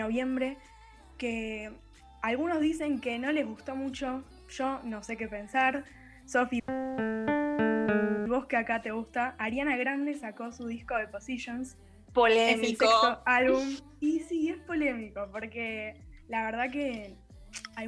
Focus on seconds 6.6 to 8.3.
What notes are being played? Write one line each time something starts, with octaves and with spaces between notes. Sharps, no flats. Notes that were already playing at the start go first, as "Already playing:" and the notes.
C4
A3
D4
A3
G#3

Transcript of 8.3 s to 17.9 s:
vos que acá te gusta. Ariana Grande sacó su disco de Positions. Es el Polémico. sexto álbum. Y sí, es polémico porque la verdad que hay